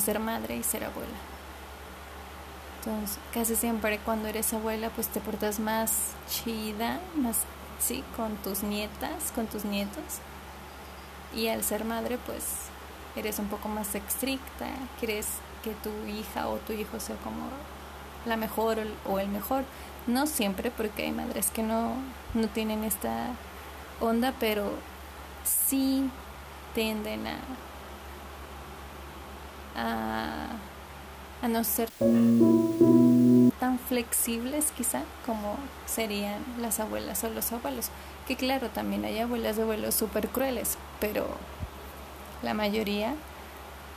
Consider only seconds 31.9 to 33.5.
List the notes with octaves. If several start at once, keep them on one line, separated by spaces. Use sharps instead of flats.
A#2 C#5
E4
B2 E4